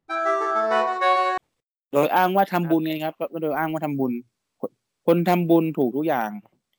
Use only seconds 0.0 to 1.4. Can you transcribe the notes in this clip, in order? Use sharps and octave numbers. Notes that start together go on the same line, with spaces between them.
E4 G5
G4 E5
E4 A4
A3 A4
F#4 B4
F#4
F#4 C#5
F#4